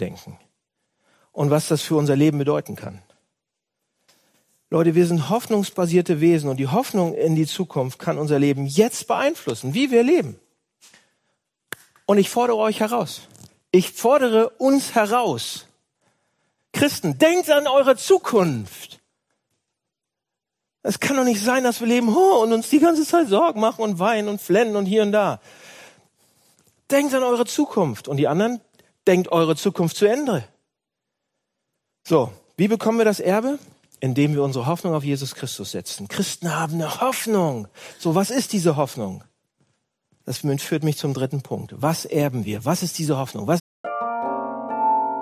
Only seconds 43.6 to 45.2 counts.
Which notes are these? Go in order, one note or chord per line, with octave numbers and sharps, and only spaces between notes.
D5 F5
A#3
C3 C#4
A#4 A5